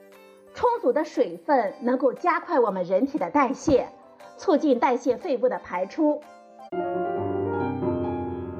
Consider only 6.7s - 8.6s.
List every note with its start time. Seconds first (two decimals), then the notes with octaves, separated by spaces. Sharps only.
6.72 F3 F5
6.80 D#5
6.83 C#5
6.94 F3 F4
7.05 G4
7.16 G2 G4
7.31 G4
7.38 G2
7.46 A#4
7.53 G#5
7.59 C3 G5
7.82 F2
8.04 G#5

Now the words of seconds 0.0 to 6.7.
充足的水分能够加快我们人体的代谢，促进代谢废物的排出，